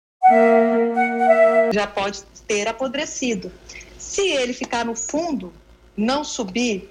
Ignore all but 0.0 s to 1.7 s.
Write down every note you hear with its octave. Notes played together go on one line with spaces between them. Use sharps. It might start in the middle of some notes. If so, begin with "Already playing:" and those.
F#5
A#3 E5
A#3 F#5
F#5
E5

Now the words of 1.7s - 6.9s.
já pode ter apodrecido. Se ele ficar no fundo, não subir